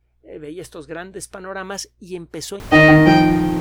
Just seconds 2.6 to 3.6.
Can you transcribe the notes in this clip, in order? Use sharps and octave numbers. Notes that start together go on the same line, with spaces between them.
D#3 D#5
D#3
F3 G5